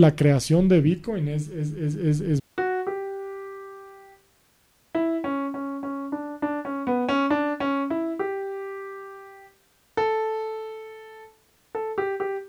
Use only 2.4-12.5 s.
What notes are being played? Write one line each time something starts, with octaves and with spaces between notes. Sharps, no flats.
F#4
G4
E4
C#4
C#4
C#4
D4
D4
C#4
B3
C#4
D4
C#4
E4
G4
A4
A4
G4
G4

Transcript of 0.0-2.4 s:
la creación de Bitcoin es, es,